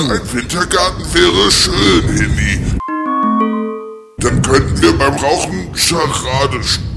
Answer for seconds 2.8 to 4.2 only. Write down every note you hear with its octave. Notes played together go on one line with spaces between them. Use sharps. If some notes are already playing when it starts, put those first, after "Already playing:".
Already playing: C6
D#4
C4 C#6
A3
A4
C6